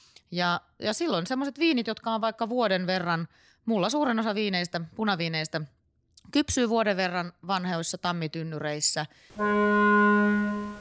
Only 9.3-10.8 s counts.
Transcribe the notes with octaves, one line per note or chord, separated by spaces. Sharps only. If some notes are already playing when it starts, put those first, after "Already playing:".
G#3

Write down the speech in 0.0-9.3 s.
Ja, ja silloin semmoiset viinit, jotka on vaikka vuoden verran, mulla suurin osa viineistä, punaviineistä, kypsyy vuoden verran vanhoissa tammitynnyreissä,